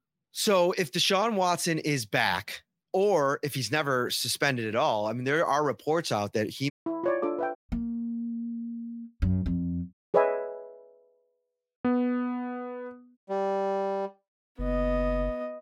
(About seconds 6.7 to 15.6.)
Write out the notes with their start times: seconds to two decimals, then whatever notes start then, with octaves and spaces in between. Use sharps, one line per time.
6.86 E4
7.04 F4 C#5 D5
7.22 D4 F4 A4 D6
7.39 B4 E5 G5
7.72 A#3
9.22 F#2
9.46 F2
10.14 G#4 B4 C#5 D#5 E5 G#5
11.85 B3
13.29 G3
14.59 F#1 B3 D#5